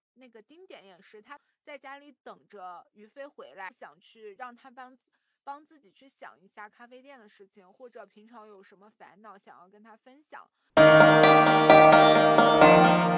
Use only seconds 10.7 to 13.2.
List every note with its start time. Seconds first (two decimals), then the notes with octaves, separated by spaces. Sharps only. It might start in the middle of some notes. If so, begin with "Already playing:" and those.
10.77 D#3 A#3 D#4
11.00 A#3
11.23 G4
11.46 A#3
11.69 D#3 D#4 G4
11.92 A#3
12.15 A#3
12.38 A#3
12.54 D#4
12.61 D#3 F3 F4
12.84 A#3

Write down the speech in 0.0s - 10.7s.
那个丁点也是，他在家里等着于飞回来，想去让他帮。帮自己去想一下咖啡店的事情，或者平常有什么烦恼想要跟他分享，